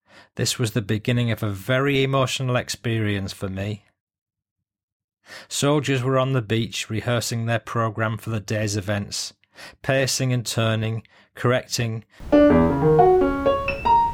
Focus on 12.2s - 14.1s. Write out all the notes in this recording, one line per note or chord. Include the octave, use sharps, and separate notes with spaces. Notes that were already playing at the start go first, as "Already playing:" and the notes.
D4
E2
C#3
D#3
F#4
C#4
C#5
E7
A#5